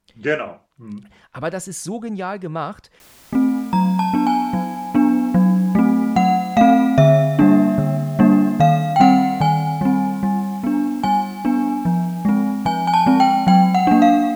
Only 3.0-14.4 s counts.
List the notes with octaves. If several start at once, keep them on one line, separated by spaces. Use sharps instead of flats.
A3 C4
F#3 A#5
A5
B3 D4
G#5
F#3
B3 D4
F#3
A3 C4
F#3 F#5
A3 C4 F5
D3 E5
G3 A#3 D4
D3
G3 A#3 D4
D#3 F5
G5
G3 C4 F#5
D#3 G#5
G3 C4
G3
B3 D4
G3 G#5
B3 D4
F3
G#3 C4
F3 G#5
G#5
A5
G#3 C4
G5
F#3 G5
F#5
A#3 D4
F5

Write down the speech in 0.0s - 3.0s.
Genau. Hm. Aber das ist so genial gemacht.